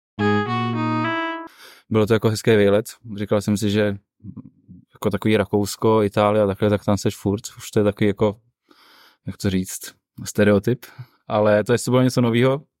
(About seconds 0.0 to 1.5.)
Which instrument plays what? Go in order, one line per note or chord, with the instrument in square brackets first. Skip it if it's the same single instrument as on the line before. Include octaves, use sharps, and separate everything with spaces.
[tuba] G#2 [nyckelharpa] G#4
[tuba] A#2 [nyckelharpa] F#4
[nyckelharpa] D#4
E4